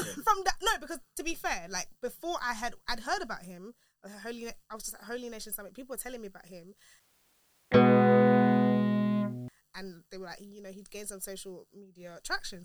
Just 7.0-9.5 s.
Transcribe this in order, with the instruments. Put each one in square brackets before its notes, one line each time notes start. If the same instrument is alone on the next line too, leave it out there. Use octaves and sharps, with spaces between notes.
[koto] B2 [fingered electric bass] G#3 [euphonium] B3